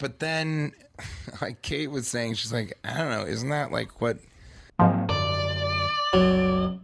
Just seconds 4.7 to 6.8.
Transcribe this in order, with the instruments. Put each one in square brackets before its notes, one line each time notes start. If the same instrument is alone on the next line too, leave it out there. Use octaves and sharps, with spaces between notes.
[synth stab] G#2 F3 [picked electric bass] F#3 A#3 C4
[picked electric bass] F#2 D3 [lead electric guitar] D5
[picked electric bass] F#1 C2 F#2 [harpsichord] F#3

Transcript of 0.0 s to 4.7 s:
But then, like Kate was saying, she's like, I don't know, isn't that like what